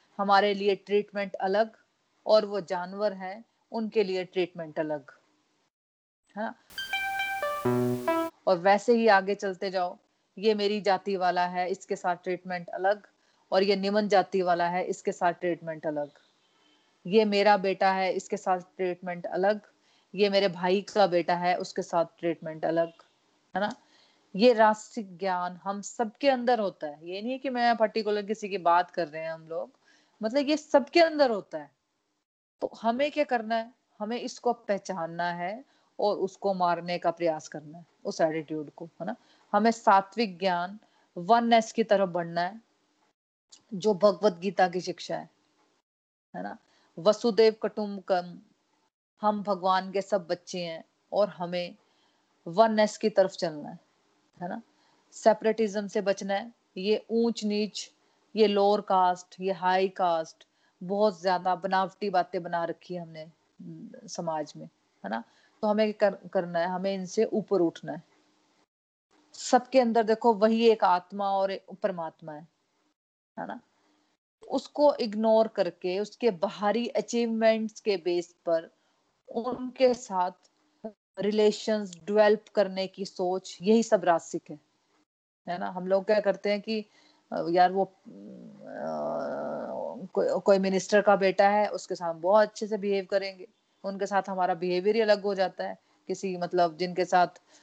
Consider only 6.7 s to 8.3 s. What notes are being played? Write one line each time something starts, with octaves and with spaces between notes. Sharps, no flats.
G6
G5
G5
D5
B2
E4